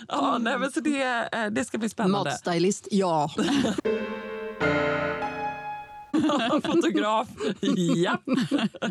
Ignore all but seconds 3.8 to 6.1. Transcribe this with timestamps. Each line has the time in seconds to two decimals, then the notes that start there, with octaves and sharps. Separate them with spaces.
3.85 G#3 A3 C5
4.60 F1 D3 D4 D#5 F6 C7
5.22 G#5